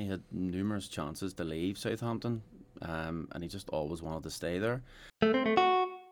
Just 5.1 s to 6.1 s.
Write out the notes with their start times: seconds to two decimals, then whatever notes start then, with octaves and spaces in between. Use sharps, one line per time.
5.22 A3
5.34 C4
5.46 A3
5.57 F#4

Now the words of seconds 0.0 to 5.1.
He had numerous chances to leave Southampton, um, and he just always wanted to stay there.